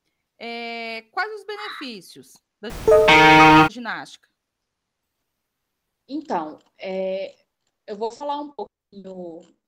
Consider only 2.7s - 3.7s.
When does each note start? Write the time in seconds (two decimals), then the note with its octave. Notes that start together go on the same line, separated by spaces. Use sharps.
2.88 A4 D#5
3.08 D#3
3.40 D#6 F6